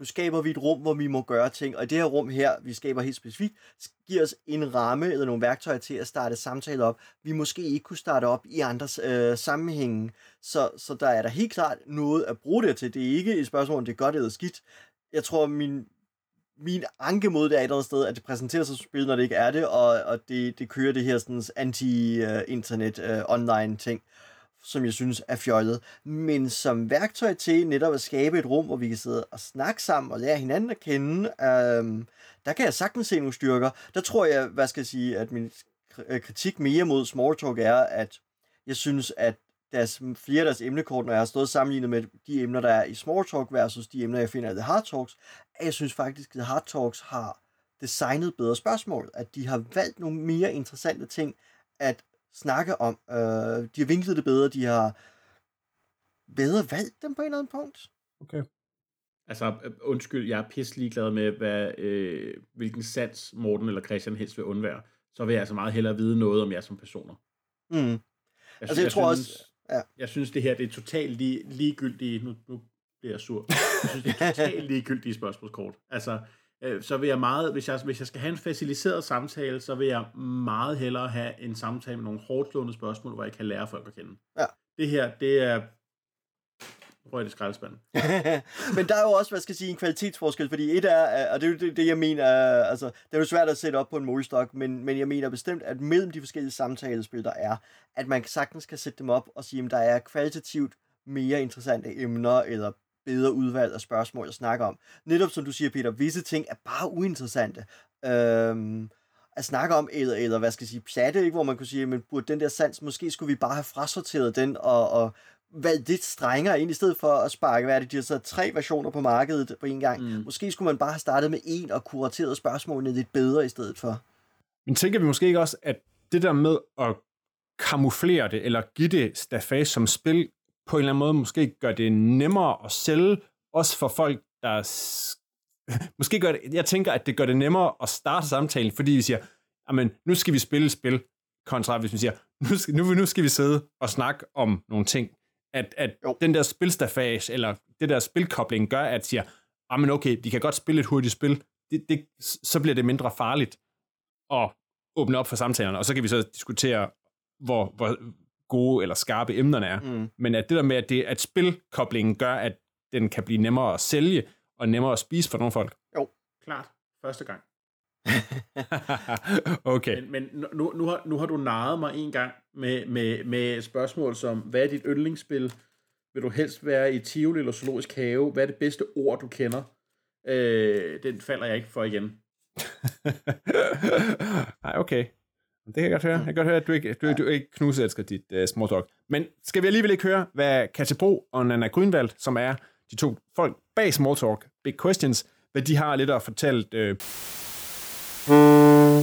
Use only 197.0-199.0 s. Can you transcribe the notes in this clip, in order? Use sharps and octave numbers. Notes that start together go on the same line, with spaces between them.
D3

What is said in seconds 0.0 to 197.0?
nu skaber vi et rum, hvor vi må gøre ting, og i det her rum her, vi skaber helt specifikt, giver os en ramme eller nogle værktøjer til at starte samtaler op, vi måske ikke kunne starte op i andres uh, sammenhænge. Så, så der er der helt klart noget at bruge det til. Det er ikke et spørgsmål, om det er godt eller skidt. Jeg tror, min, min anke mod det er et eller andet sted, at det præsenterer sig som spil, når det ikke er det, og, og det, det kører det her sådan anti-internet uh, online ting, som jeg synes er fjollet. Men som værktøj til netop at skabe et rum, hvor vi kan sidde og snakke sammen og lære hinanden at kende, øhm, der kan jeg sagtens se nogle styrker. Der tror jeg, hvad skal jeg sige, at min kritik mere mod Smalltalk er, at jeg synes, at deres, flere af deres emnekort, når jeg har stået sammenlignet med de emner, der er i Small Talk versus de emner, jeg finder i The Hard Talks, at jeg synes faktisk, at The Hard Talks har designet bedre spørgsmål. At de har valgt nogle mere interessante ting at snakke om. Øh, de har vinklet det bedre, de har bedre valgt dem på en eller anden punkt. Okay. Altså, undskyld, jeg er pisselig glad med, hvad, øh, hvilken sans Morten eller Christian helst vil undvære. Så vil jeg altså meget hellere vide noget om jer som personer. Mm. Jeg, altså, jeg, jeg tror synes, også... Ja. Jeg synes, det her det er totalt lige, ligegyldigt. Nu, nu bliver jeg sur. Jeg synes, det er totalt ligegyldige spørgsmålskort. Altså, øh, så vil jeg meget, hvis jeg, hvis jeg skal have en faciliteret samtale, så vil jeg meget hellere have en samtale med nogle hårdt slående spørgsmål, hvor jeg kan lære folk at kende. Ja. Det her, det er røg det skraldespanden. Men der er jo også, hvad skal jeg sige, en kvalitetsforskel, fordi et er, og det er jo det, det jeg mener, altså, det er jo svært at sætte op på en målestok, men, men jeg mener bestemt, at mellem de forskellige samtalespil, der er, at man sagtens kan sætte dem op og sige, at der er kvalitativt mere interessante emner, eller bedre udvalg af spørgsmål at snakke om. Netop som du siger, Peter, visse ting er bare uinteressante. Øhm, at snakke om, eller, eller hvad skal jeg sige, platte, ikke? hvor man kunne sige, men burde den der sans, måske skulle vi bare have frasorteret den, og, og valgt lidt strengere ind, i stedet for at sparke, hvad er det, de har så tre versioner på markedet på en gang. Mm. Måske skulle man bare have startet med en og kurateret spørgsmålene lidt bedre i stedet for. Men tænker vi måske ikke også, at det der med at kamuflere det, eller give det stafage som spil, på en eller anden måde måske gør det nemmere at sælge, også for folk, der... Måske gør det, jeg tænker, at det gør det nemmere at starte samtalen, fordi vi siger, jamen, nu skal vi spille spil, kontra hvis vi siger, nu skal, nu, nu skal vi sidde og snakke om nogle ting at, at den der spilstafage, eller det der spilkobling, gør, at siger, ah, men okay, de kan godt spille et hurtigt spil, det, det, så bliver det mindre farligt at åbne op for samtalerne, og så kan vi så diskutere, hvor, hvor gode eller skarpe emnerne er. Mm. Men at det der med, at, det, at spilkoblingen gør, at den kan blive nemmere at sælge, og nemmere at spise for nogle folk. Jo, klart. Første gang. okay. Men, men nu, nu, har, nu har du naret mig en gang med, med, med spørgsmål som, hvad er dit yndlingsspil? Vil du helst være i Tivoli eller Zoologisk Have? Hvad er det bedste ord, du kender? Øh, den falder jeg ikke for igen. Nej, okay. Det kan jeg godt høre. Jeg kan godt høre, at du ikke, du, du ikke knuselsker dit uh, small talk. Men skal vi alligevel ikke høre, hvad Katja Bro og Nana Grønvald, som er de to folk bag Small Talk, Big Questions, hvad de har lidt at fortælle øh,